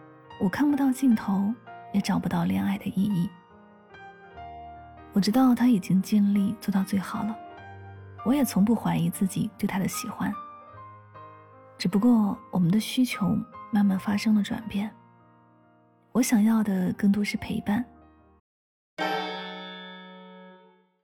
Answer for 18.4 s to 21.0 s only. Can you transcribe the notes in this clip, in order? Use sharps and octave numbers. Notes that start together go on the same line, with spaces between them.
F#3 D#4 A4 G5 A#5